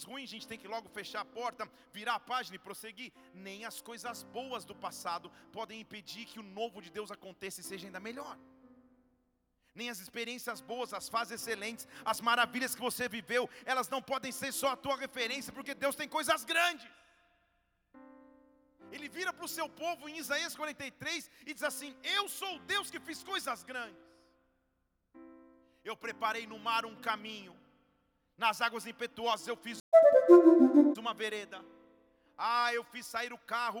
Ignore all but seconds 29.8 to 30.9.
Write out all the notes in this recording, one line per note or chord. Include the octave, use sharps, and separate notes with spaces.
E5
D5
C5
F4
E4
C4
D4